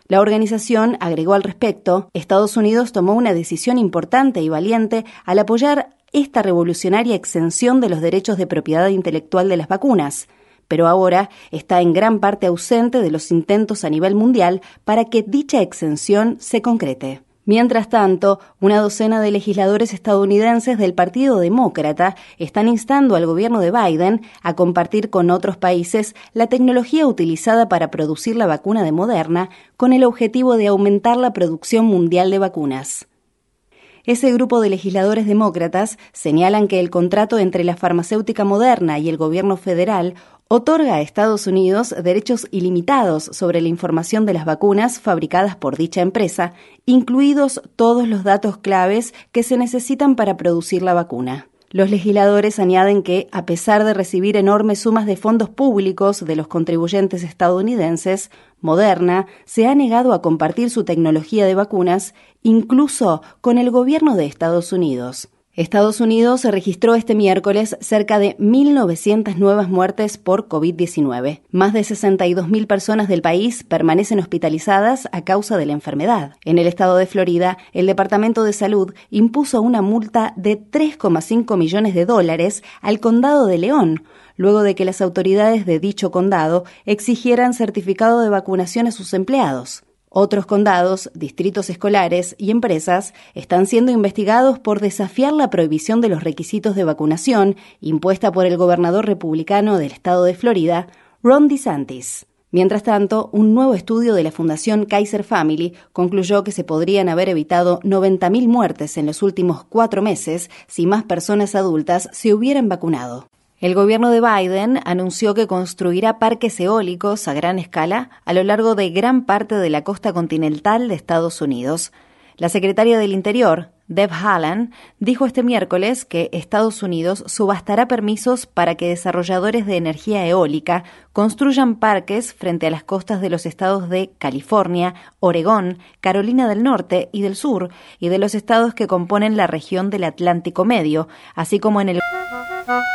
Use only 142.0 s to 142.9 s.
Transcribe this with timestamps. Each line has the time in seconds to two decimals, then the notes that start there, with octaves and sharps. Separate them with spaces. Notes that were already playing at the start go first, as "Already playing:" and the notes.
Already playing: F5
142.12 F#4
142.31 B3
142.50 F#4
142.68 B3 F#5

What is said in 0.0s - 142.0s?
La organización agregó al respecto, Estados Unidos tomó una decisión importante y valiente al apoyar esta revolucionaria exención de los derechos de propiedad intelectual de las vacunas, pero ahora está en gran parte ausente de los intentos a nivel mundial para que dicha exención se concrete. Mientras tanto, una docena de legisladores estadounidenses del Partido Demócrata están instando al gobierno de Biden a compartir con otros países la tecnología utilizada para producir la vacuna de Moderna con el objetivo de aumentar la producción mundial de vacunas. Ese grupo de legisladores demócratas señalan que el contrato entre la farmacéutica moderna y el gobierno federal otorga a Estados Unidos derechos ilimitados sobre la información de las vacunas fabricadas por dicha empresa, incluidos todos los datos claves que se necesitan para producir la vacuna. Los legisladores añaden que, a pesar de recibir enormes sumas de fondos públicos de los contribuyentes estadounidenses, Moderna se ha negado a compartir su tecnología de vacunas, incluso con el gobierno de Estados Unidos. Estados Unidos registró este miércoles cerca de 1.900 nuevas muertes por COVID-19. Más de 62.000 personas del país permanecen hospitalizadas a causa de la enfermedad. En el estado de Florida, el Departamento de Salud impuso una multa de 3,5 millones de dólares al condado de León, luego de que las autoridades de dicho condado exigieran certificado de vacunación a sus empleados. Otros condados, distritos escolares y empresas están siendo investigados por desafiar la prohibición de los requisitos de vacunación impuesta por el gobernador republicano del estado de Florida, Ron DeSantis. Mientras tanto, un nuevo estudio de la Fundación Kaiser Family concluyó que se podrían haber evitado 90.000 muertes en los últimos cuatro meses si más personas adultas se hubieran vacunado. El gobierno de Biden anunció que construirá parques eólicos a gran escala a lo largo de gran parte de la costa continental de Estados Unidos. La secretaria del Interior, Deb Haaland, dijo este miércoles que Estados Unidos subastará permisos para que desarrolladores de energía eólica construyan parques frente a las costas de los estados de California, Oregón, Carolina del Norte y del Sur y de los estados que componen la región del Atlántico Medio, así como en el